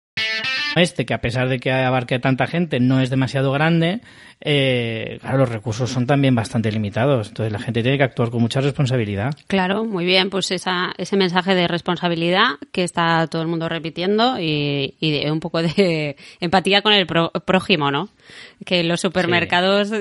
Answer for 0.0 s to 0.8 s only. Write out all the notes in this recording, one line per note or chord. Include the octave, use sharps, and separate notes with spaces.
A3
C4
D4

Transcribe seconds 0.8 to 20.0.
este, que a pesar de que abarque tanta gente, no es demasiado grande, eh, claro, los recursos son también bastante limitados. Entonces la gente tiene que actuar con mucha responsabilidad. Claro, muy bien, pues esa, ese mensaje de responsabilidad que está todo el mundo repitiendo y, de un poco de empatía con el prójimo, ¿no? Que en los supermercados